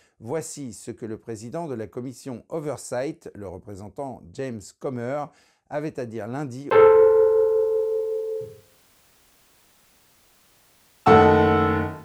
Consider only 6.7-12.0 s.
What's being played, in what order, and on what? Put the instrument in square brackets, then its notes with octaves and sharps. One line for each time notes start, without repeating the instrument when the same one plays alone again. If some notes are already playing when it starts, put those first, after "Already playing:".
[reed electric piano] G#4 A4 C5
[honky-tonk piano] F#1 D#3 A3 F#5 A5 E6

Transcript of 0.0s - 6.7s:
Voici ce que le président de la commission Oversight, le représentant James Comer, avait à dire lundi